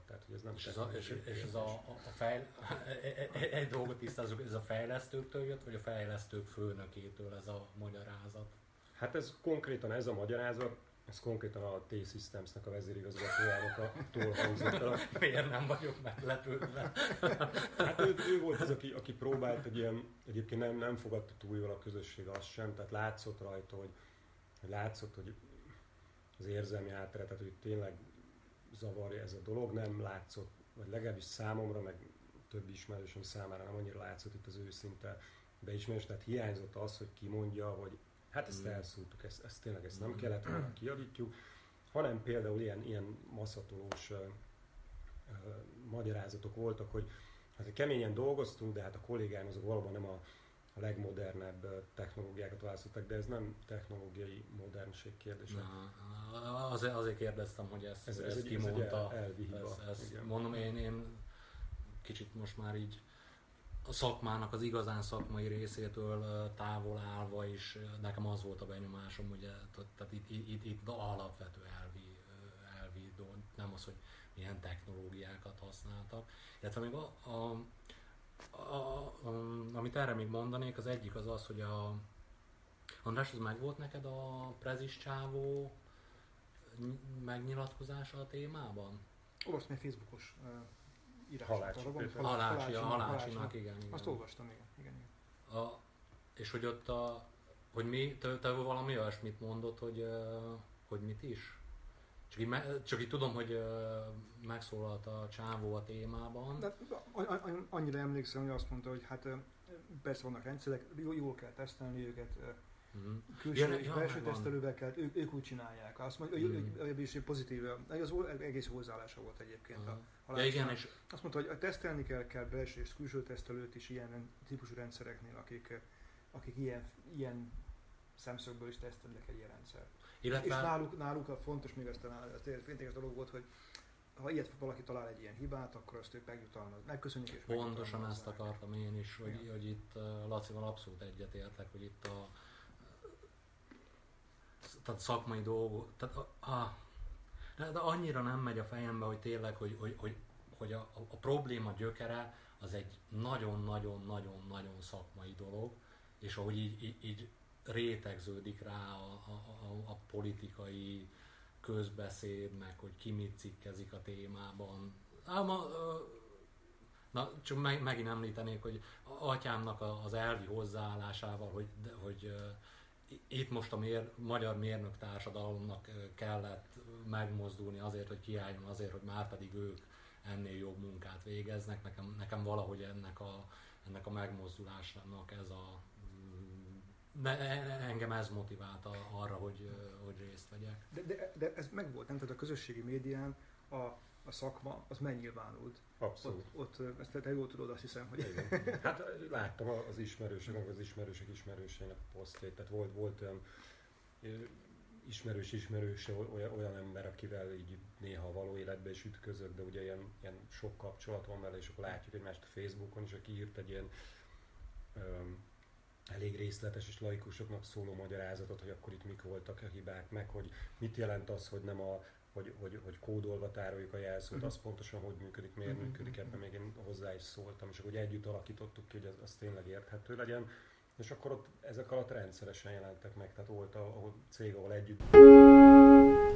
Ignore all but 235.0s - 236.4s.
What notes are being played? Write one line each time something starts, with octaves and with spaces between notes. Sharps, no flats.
C#4 G#4